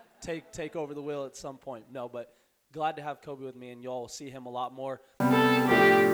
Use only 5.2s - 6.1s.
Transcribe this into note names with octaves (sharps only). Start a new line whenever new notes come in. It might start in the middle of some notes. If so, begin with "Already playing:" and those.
Already playing: C3 G3 B3
A4
A2 F3 A3 D4 G4